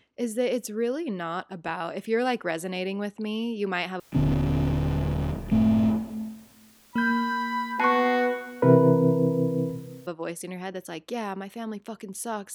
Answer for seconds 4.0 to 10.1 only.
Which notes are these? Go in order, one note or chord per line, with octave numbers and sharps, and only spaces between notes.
D#1 D3 B3 C#4
F#1 A2 A3 C4
A#3 B5 G6
B3 F#4 A5 C#6 C7
C3 E3 C4 E4 A#4 B4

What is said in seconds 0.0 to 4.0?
is that it's really not about if you're like resonating with me, you might have